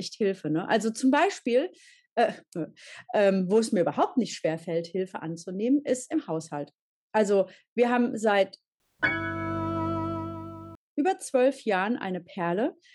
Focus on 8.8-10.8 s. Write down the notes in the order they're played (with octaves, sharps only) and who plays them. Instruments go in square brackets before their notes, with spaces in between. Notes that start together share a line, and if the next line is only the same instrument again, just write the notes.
[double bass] G1 E4 [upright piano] F#6 G#6 C#7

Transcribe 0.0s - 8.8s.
echt Hilfe. Ne? Also zum Beispiel, äh, ähm, wo es mir überhaupt nicht schwer fällt, Hilfe anzunehmen, ist im Haushalt. Also wir haben seit